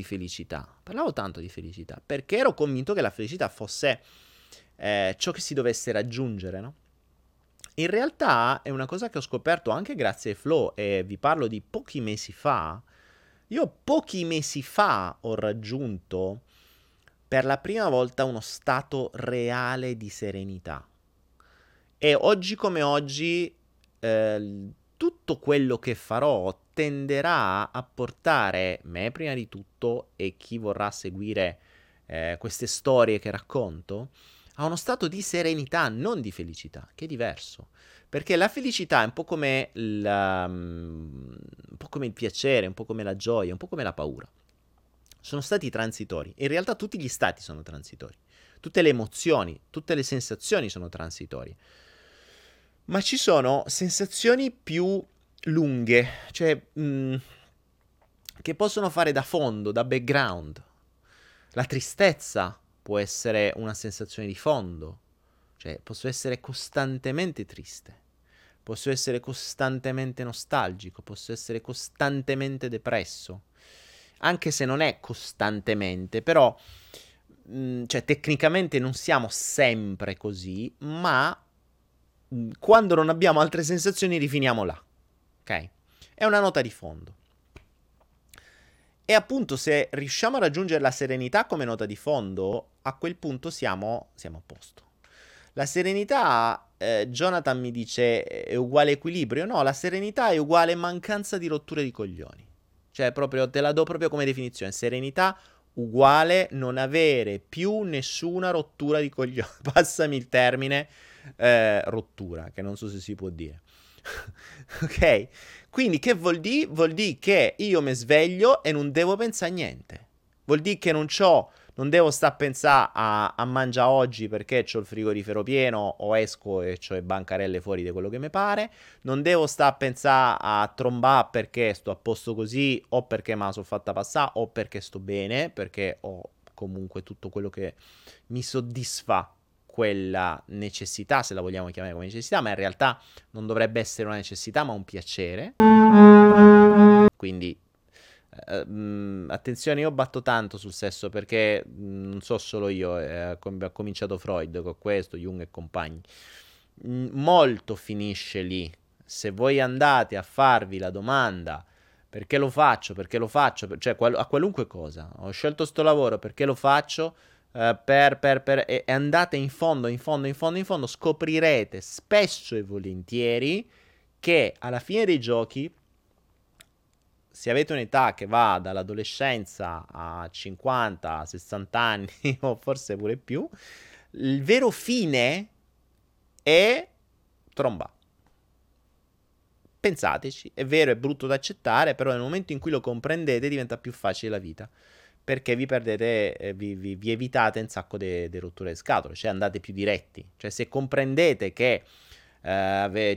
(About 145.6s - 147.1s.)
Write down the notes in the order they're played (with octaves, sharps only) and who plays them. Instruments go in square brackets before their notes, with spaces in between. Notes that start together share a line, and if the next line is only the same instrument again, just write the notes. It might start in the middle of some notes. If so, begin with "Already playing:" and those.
Already playing: [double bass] A3
G#3
G#3
G#3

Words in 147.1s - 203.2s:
Quindi, eh, mm, attenzione, io batto tanto sul sesso perché mm, non so solo io, eh, ha cominciato Freud con questo, Jung e compagni. Mm, molto finisce lì. Se voi andate a farvi la domanda perché lo faccio, perché lo faccio, cioè a qualunque cosa, ho scelto sto lavoro perché lo faccio Uh, per, per, per, e andate in fondo, in fondo, in fondo, in fondo, scoprirete spesso e volentieri che alla fine dei giochi, se avete un'età che va dall'adolescenza a 50, 60 anni o forse pure più, il vero fine è tromba. Pensateci, è vero, è brutto da accettare, però nel momento in cui lo comprendete diventa più facile la vita. Perché vi perdete, eh, vi, vi, vi, evitate un sacco di rotture di scatole, cioè andate più diretti. Cioè se comprendete che eh,